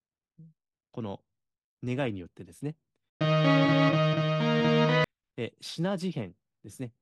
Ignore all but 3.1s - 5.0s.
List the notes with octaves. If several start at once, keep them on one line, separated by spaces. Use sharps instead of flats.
D#3
C#4
D#3
D#3
D#3
A#3
D#3
B3